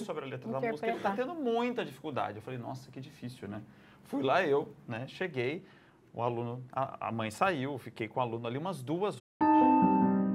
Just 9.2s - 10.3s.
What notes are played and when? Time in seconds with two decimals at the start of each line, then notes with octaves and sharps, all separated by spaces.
9.41 D#4 A5
9.61 C4
9.82 G3
10.02 G3